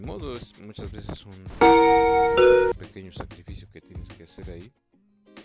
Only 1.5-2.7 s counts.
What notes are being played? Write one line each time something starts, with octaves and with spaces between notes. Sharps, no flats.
E4 A#4 F#5
F#4 B4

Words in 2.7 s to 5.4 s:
pequeño sacrificio que tienes que hacer ahí